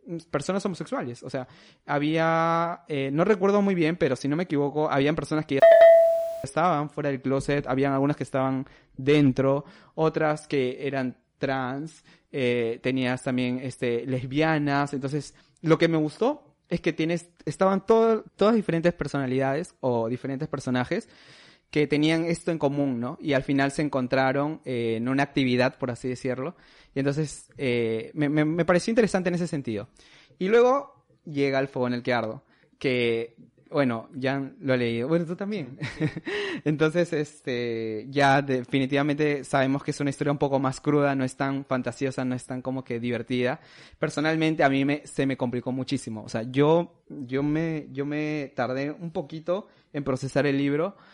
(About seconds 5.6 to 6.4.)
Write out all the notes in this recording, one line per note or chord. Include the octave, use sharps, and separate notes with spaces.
E5
D#5
E5